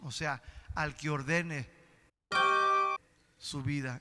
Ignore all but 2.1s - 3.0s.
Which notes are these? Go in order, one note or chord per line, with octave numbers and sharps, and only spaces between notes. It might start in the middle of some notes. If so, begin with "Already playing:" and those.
G4 D#5 G5 C#6 D6 F6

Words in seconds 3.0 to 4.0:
su vida.